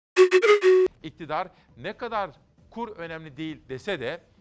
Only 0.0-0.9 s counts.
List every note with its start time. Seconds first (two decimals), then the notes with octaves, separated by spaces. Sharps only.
0.17 F#4
0.32 F#4
0.42 A#4
0.47 G#4
0.63 F#4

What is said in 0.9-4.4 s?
İktidar ne kadar kur önemli değil dese de